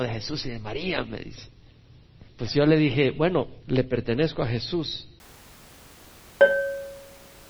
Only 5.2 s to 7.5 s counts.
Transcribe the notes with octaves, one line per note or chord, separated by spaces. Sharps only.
C#5